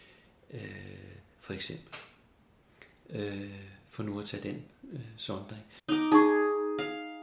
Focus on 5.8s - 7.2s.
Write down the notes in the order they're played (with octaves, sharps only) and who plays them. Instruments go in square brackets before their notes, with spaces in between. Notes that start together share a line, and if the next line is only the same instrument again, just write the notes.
[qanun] D#4 D6
[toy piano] D#4 C#6 [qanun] G#4
[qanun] F5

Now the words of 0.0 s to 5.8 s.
øh, for eksempel. Øh, for nu at tage den øh, sondring.